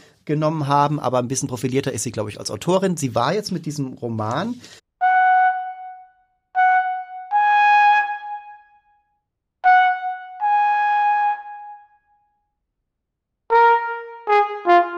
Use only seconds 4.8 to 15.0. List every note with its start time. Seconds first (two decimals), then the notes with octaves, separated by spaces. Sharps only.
5.02 F#5
6.56 F#5
7.33 G#5
9.65 F#5
10.42 G#5
13.51 A#4
14.28 G#4
14.67 F4